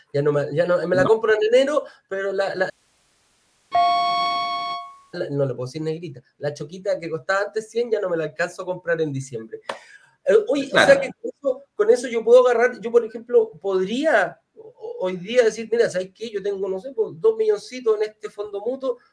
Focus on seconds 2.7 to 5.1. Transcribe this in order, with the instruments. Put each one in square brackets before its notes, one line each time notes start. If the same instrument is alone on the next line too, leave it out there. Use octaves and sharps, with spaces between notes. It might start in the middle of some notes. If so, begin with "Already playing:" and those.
[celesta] F5 [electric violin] C#6